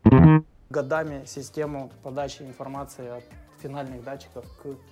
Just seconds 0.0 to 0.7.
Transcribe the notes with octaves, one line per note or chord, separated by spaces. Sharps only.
A2
C3
E2
D#3